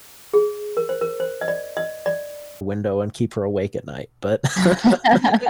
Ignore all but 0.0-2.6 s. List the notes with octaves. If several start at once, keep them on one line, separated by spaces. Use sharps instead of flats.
G#4
A#4
C5
A#4
C5
D#5
D5
D#5
D5